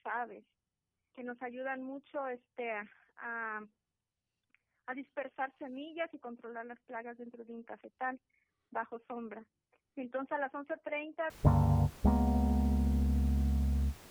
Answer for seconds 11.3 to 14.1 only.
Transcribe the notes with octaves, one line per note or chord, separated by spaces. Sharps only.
C#2 G2 D3 A#3
C#2 G#3 A#3 B3